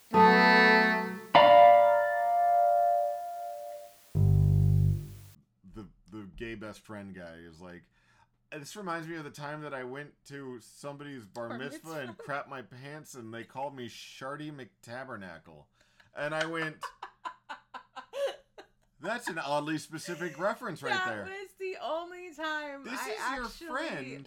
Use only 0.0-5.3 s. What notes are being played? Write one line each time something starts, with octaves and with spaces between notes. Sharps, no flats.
F#3 A3 B3 A4 A5 D#6
D5 F5 A#5 B5
G1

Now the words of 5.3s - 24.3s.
the the gay best friend guy is like this reminds me of the time that I went to somebody's bar, Bar mitzvah, mitzvah. and crapped my pants, and they called me Shardy McTabernacle, and I went. That's an oddly specific reference right that there. was the only time This I is your actually friend.